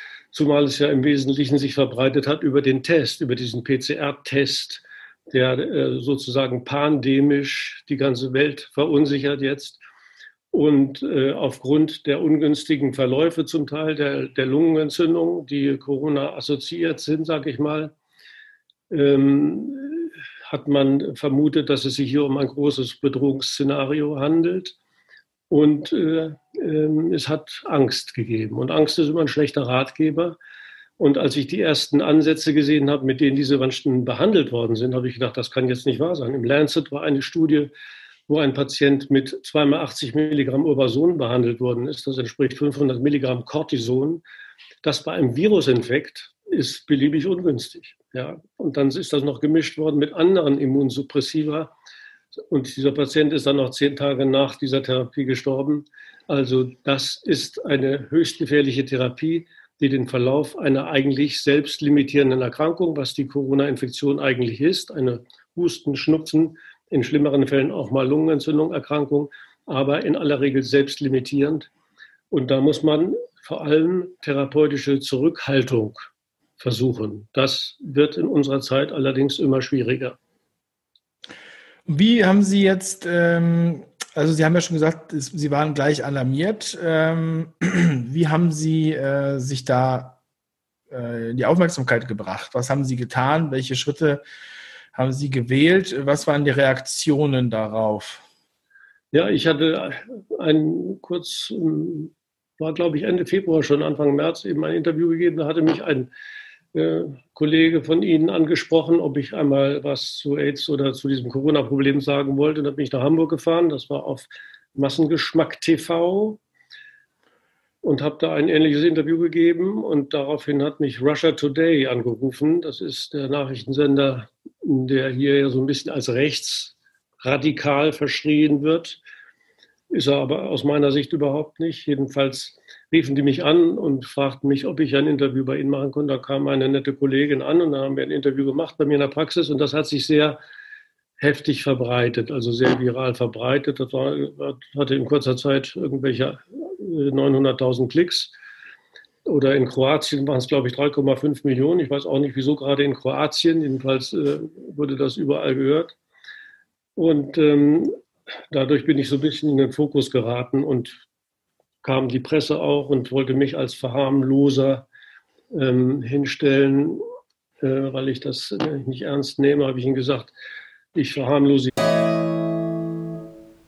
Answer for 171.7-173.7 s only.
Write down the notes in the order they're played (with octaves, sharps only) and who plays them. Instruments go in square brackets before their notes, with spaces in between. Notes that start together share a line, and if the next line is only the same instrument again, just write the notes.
[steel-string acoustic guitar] E3 A3 E4 C#5 D#5